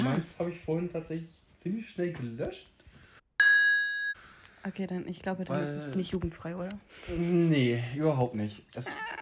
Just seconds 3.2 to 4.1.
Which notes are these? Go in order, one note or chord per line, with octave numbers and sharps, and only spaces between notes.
G#6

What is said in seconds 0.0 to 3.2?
meins habe ich vorhin tatsächlich ziemlich schnell gelöscht.